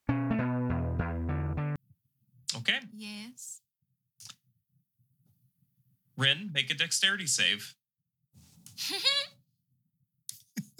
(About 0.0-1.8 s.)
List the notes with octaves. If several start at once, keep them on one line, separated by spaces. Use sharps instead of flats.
B2 C#4
A3
B2 B3
E2
E2
D3
D3